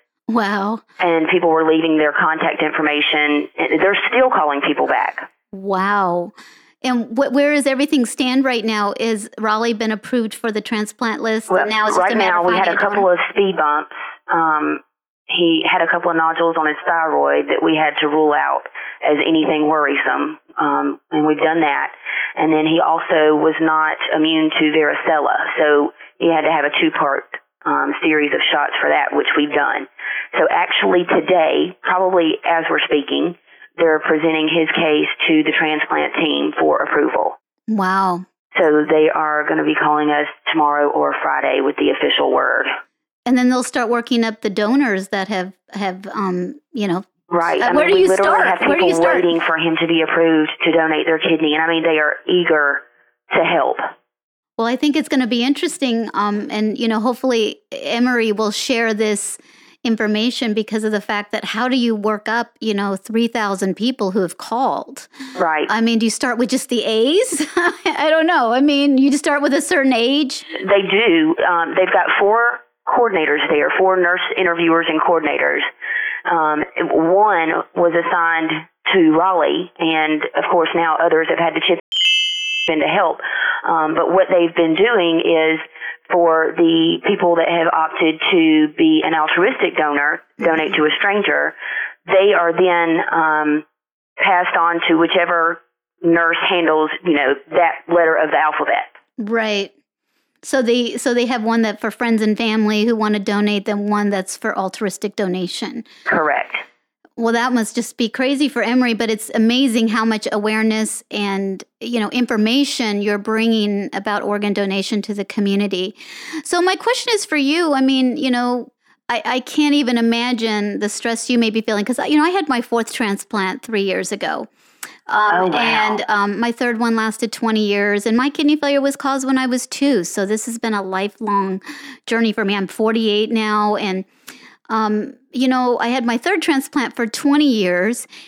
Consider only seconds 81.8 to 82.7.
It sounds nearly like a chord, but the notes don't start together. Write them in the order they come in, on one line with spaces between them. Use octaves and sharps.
G7 F#7 C7 E7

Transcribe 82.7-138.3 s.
in to help. Um, but what they've been doing is for the people that have opted to be an altruistic donor, donate to a stranger, they are then um, passed on to whichever nurse handles, you know, that letter of the alphabet. Right. So they so they have one that for friends and family who want to donate, then one that's for altruistic donation. Correct. Well, that must just be crazy for Emory, but it's amazing how much awareness and you know information you're bringing about organ donation to the community. So my question is for you. I mean, you know, I, I can't even imagine the stress you may be feeling because you know I had my fourth transplant three years ago. Um, Oh, wow. And um, my third one lasted 20 years, and my kidney failure was caused when I was two. So this has been a lifelong journey for me. I'm 48 now, and um, you know, I had my third transplant for 20 years,